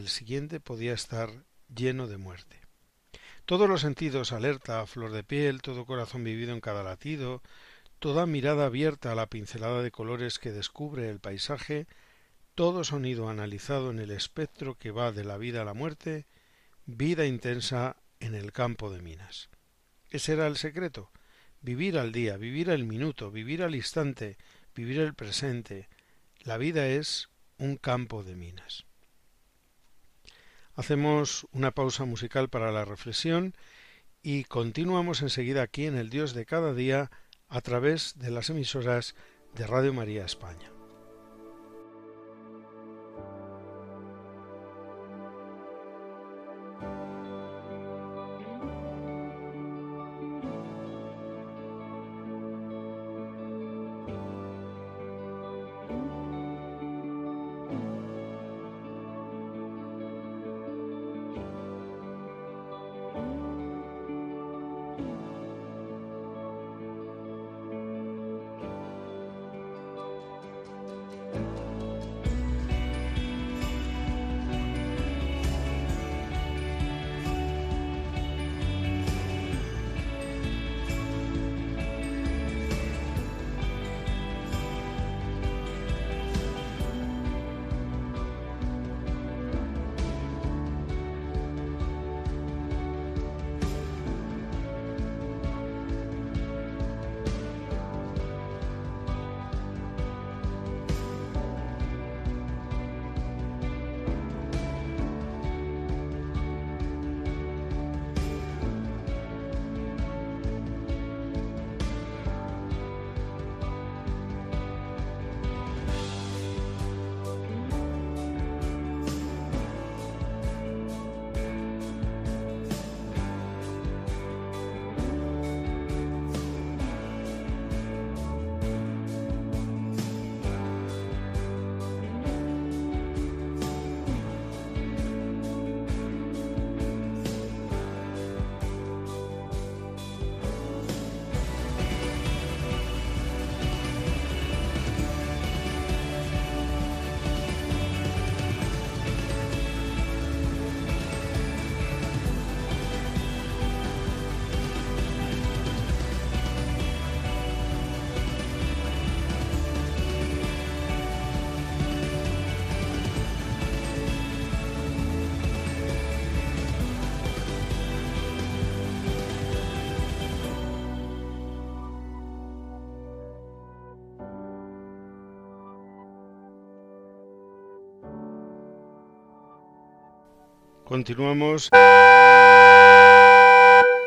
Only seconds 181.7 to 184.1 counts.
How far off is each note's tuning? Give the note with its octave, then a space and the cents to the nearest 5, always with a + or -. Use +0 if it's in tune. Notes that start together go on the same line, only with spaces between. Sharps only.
B4 +0 G5 +0